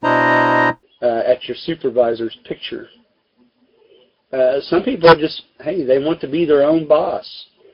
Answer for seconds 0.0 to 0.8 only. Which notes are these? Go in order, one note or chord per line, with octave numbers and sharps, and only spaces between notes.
B2 D4 E4 C5 D#5 A#5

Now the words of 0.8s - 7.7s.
uh, at your supervisor's picture. Uh, some people just, hey, they want to be their own boss.